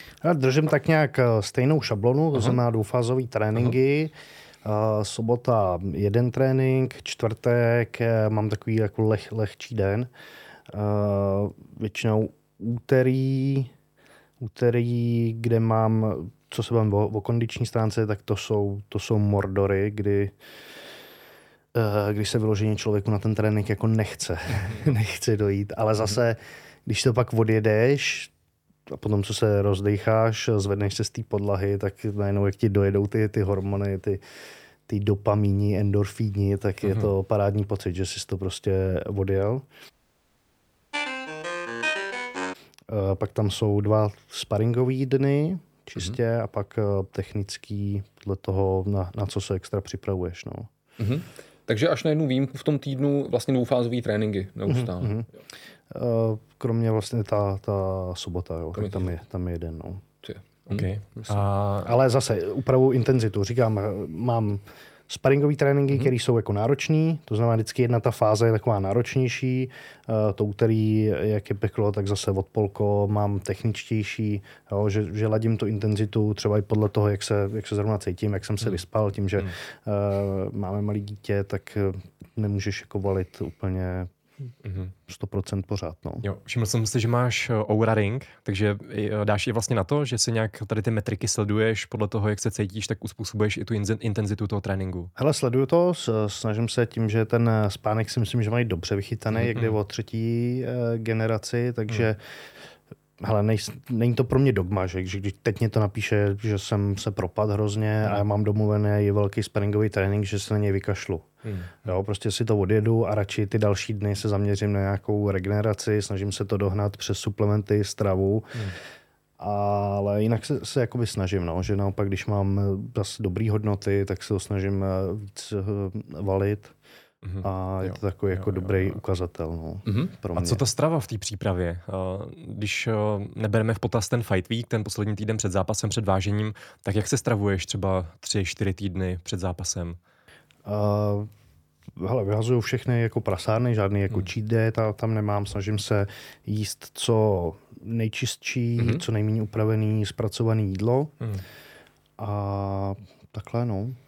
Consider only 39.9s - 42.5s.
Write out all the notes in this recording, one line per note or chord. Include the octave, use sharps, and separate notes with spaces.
D4
C4
D#3
F3
A#2
D#4
G3
B3
F#2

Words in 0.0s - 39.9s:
Já držím tak nějak stejnou šablonu, to znamená dvoufázový tréninky. Aha sobota jeden trénink, čtvrtek eh, mám takový jako leh, lehčí den. Většinou úterý, úterý, kde mám, co se bavím o, o kondiční stránce, tak to jsou, to jsou mordory, kdy eh, když se vyloženě člověku na ten trénink jako nechce, nechce dojít, ale zase, když to pak odjedeš, a potom, co se rozdecháš, zvedneš se z té podlahy, tak najednou, jak ti dojedou ty, ty hormony, ty, ty dopamíni, endorfíni, tak uh-huh. je to mhm. parádní pocit, že jsi to prostě odjel.